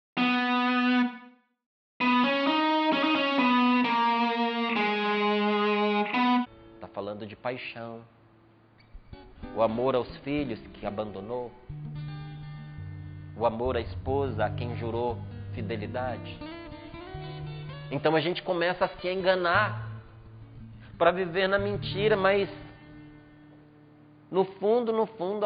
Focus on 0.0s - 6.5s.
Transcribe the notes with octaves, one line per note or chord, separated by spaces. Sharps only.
B3
B3
C#4
D#4
C#4
D#4
C#4
B3
A#3
G#3
B3